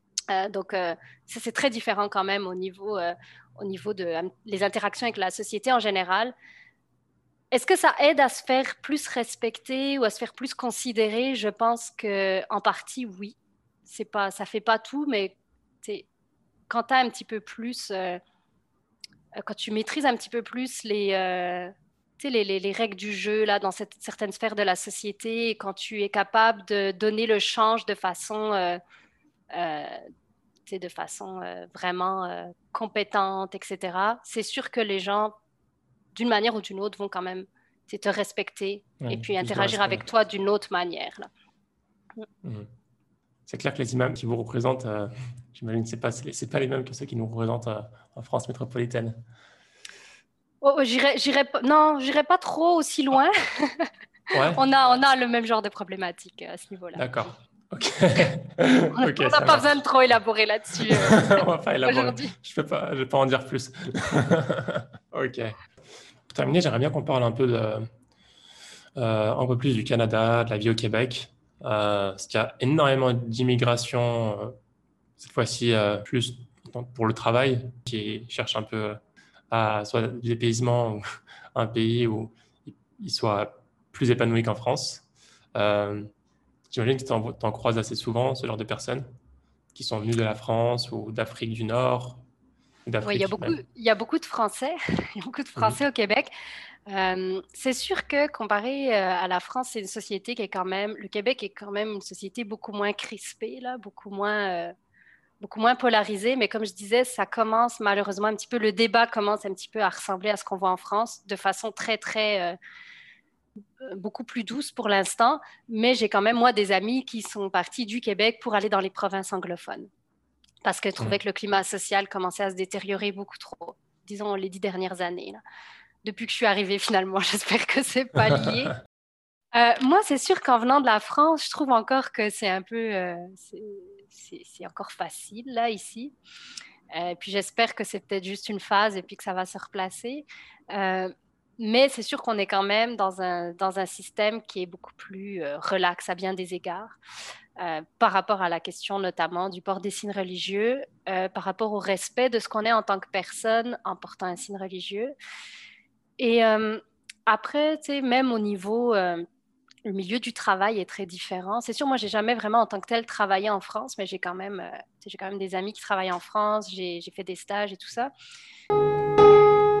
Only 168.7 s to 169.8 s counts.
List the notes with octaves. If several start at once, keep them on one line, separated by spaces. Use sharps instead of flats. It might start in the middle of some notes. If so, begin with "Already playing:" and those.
Already playing: G#4
G#4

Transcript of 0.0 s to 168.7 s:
Euh, donc, ça, c'est très différent quand même au niveau, au niveau de les interactions avec la société en général. Est-ce que ça aide à se faire plus respecter ou à se faire plus considérer? Je pense que en partie oui. C'est pas, ça fait pas tout, mais quand tu as un petit peu plus, euh, quand tu maîtrises un petit peu plus les, euh, les, les, règles du jeu là dans cette, certaines sphères de la société, et quand tu es capable de donner le change de façon, euh, de façon vraiment compétente, etc. C'est sûr que les gens d'une manière ou d'une autre, vont quand même te respecter et puis interagir avec toi d'une autre manière. Mhm. C'est clair que les imams qui vous représentent, euh, j'imagine que ce pas, c'est pas les mêmes que ceux qui nous représentent euh, en France métropolitaine. Oh, oh j'irai, non, j'irai pas trop aussi loin. on, a, on a le même genre de problématique euh, à ce niveau-là. D'accord. Ok. on n'a pas besoin de trop élaborer là-dessus. on va pas élaborer. Je ne pas, je vais pas en dire plus. ok terminer, j'aimerais bien qu'on parle un peu, euh, un peu plus du Canada, de la vie au Québec. Euh, parce qu'il y a énormément d'immigration, euh, cette fois-ci plus pour le travail, qui cherche un peu à soit du dépaysement ou un pays où il soit plus épanoui qu'en France. J'imagine que tu en, croises assez souvent, ce genre de personnes qui sont venues de la France ou d'Afrique du Nord oui, il, y a beaucoup, il y a beaucoup de Français, il y a beaucoup de Français au Québec. Euh, c'est sûr que comparé euh, à la France, c'est une société qui est quand même, le Québec est quand même une société beaucoup moins crispée, là, beaucoup moins, euh, beaucoup moins polarisée. Mais comme je disais, ça commence malheureusement un petit peu, le débat commence un petit peu à ressembler à ce qu'on voit en France, de façon très très beaucoup plus douce pour l'instant. Mais j'ai quand même moi des amis qui sont partis du Québec pour aller dans les provinces anglophones parce qu'elle trouvait que le climat social commençait à se détériorer beaucoup trop, disons les dix dernières années. depuis que je suis arrivée finalement. J'espère que c'est pas lié. Euh, moi, c'est sûr qu'en venant de la France, je trouve encore que c'est un peu, euh, c'est encore facile là ici. Euh, puis j'espère que c'est peut-être juste une phase et puis que ça va se replacer. mais c'est sûr qu'on est quand même dans un, dans un système qui est beaucoup plus relax à bien des égards. Par rapport à la question notamment du port des signes religieux, par rapport au respect de ce qu'on est en tant que personne en portant un signe religieux. Et après, tu sais, même au niveau le milieu du travail est très différent. C'est sûr, moi, j'ai jamais vraiment en tant que tel travaillé en France, mais j'ai quand même, euh, j'ai quand même des amis qui travaillent en France. J'ai fait des stages et tout ça.